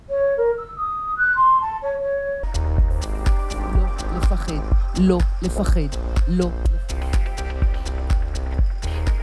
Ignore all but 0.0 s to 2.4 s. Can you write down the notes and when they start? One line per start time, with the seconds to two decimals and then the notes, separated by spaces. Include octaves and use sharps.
0.09 C#5
0.37 A#4
0.58 E6
0.76 D#6
1.17 F#6
1.36 C6
1.61 A5
1.82 C#5
2.01 C#5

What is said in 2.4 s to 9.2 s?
לא לפחד, לא לפחד, לא